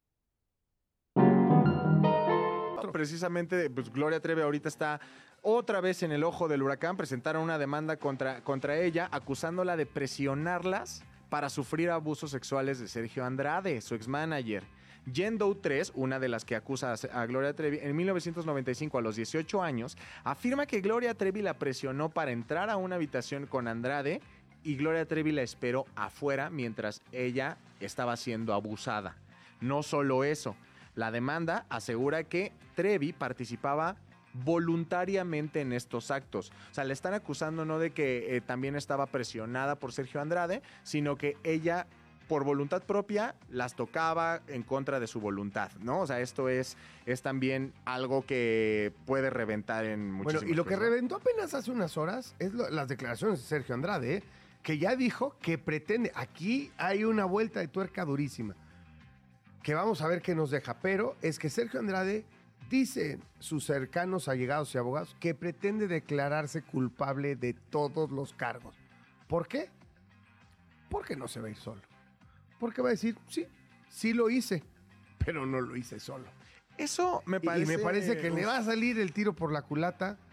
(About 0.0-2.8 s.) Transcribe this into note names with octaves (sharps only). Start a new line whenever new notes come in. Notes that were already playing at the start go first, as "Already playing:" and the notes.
C#3 F#3 G#3 A#3 F4 G4
D3 D#3 F3 G3 G#3 B3
F2 F6
D#3 G3
A4 B4 D#5 A#5
F4 A4 C6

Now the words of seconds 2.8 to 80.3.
otro. Precisamente, pues Gloria Trevi ahorita está otra vez en el ojo del huracán. Presentaron una demanda contra, contra ella, acusándola de presionarlas para sufrir abusos sexuales de Sergio Andrade, su ex-manager. Jen Doe 3, una de las que acusa a a Gloria Trevi, en 1995, a los 18 años, afirma que Gloria Trevi la presionó para entrar a una habitación con Andrade y Gloria Trevi la esperó afuera mientras ella estaba siendo abusada. No solo eso, la demanda asegura que Trevi participaba voluntariamente en estos actos. O sea, le están acusando no de que eh, también estaba presionada por Sergio Andrade, sino que ella por voluntad propia las tocaba en contra de su voluntad, ¿no? O sea, esto es, es también algo que puede reventar en muchísimas Bueno, y lo que reventó apenas hace unas horas es lo- las declaraciones de Sergio Andrade, ¿eh? Que ya dijo que pretende, aquí hay una vuelta de tuerca durísima, que vamos a ver qué nos deja, pero es que Sergio Andrade dice sus cercanos allegados y abogados que pretende declararse culpable de todos los cargos. ¿Por qué? Porque no se va a ir solo. Porque va a decir, sí, sí lo hice, pero no lo hice solo. Eso me parece... Y me parece que le va a salir el tiro por la culata